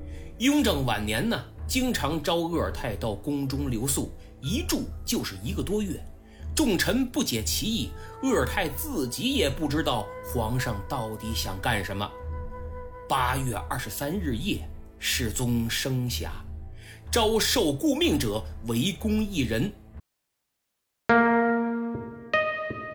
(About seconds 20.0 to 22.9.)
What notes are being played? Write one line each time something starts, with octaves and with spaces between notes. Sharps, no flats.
A#3
D#5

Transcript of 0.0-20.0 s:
雍正晚年呢，经常召鄂尔泰到宫中留宿，一住就是一个多月。众臣不解其意，鄂尔泰自己也不知道皇上到底想干什么。八月二十三日夜，世宗生下，召受顾命者围攻一人。